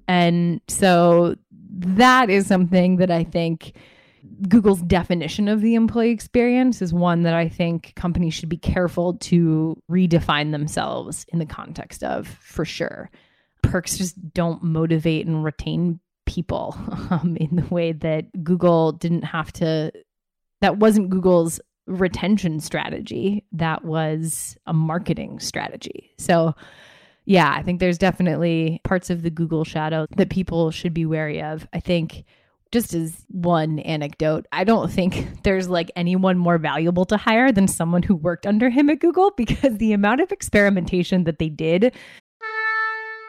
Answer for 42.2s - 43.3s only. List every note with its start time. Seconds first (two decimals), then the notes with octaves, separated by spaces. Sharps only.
42.43 A4